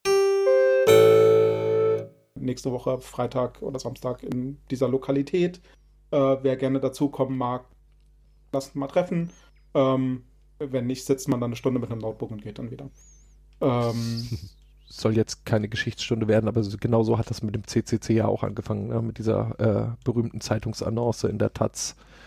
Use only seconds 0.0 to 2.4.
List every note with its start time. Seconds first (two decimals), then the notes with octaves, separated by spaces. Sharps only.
0.05 G4
0.46 C5
0.87 A1 A4 F#5 G5